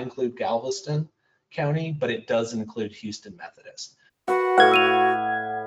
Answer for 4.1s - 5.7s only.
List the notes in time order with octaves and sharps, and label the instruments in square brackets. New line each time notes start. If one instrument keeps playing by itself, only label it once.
[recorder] F#4 [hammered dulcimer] B4 F#5
[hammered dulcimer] A2 F5 [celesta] A4 B4 [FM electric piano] F#5 G#6
[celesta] E6 D#7 F7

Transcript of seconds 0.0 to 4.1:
include Galveston County, but it does include Houston Methodist.